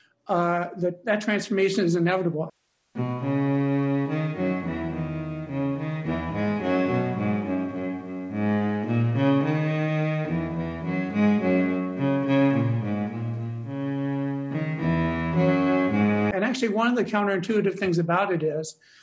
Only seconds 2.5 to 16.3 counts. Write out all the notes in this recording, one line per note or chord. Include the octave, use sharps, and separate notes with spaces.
B2
C#3
D#3
F#2 F#3
E2 E3
D#3
C#3
D#3
E2 E3
G#2 G#3
F#2 F#3
B2
G#2
F#2
F#2
F#2
G#2
A#2
C#3
D#3
E2 E3
E2 E3
F#2 F#3
G#2 G#3
F#2 F#3
C#3
C#3
A#2
G#2
A#2
A#2
C#3
D#3
E2 E3
F#2 F#3
G#2 G#3